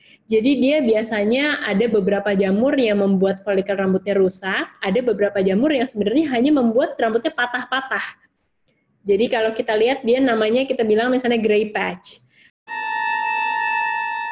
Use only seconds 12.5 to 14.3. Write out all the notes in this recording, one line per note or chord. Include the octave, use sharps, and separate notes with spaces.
A5 A#5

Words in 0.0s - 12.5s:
Jadi dia biasanya ada beberapa jamur yang membuat folikel rambutnya rusak, ada beberapa jamur yang sebenarnya hanya membuat rambutnya patah-patah. Jadi kalau kita lihat dia namanya kita bilang misalnya gray patch.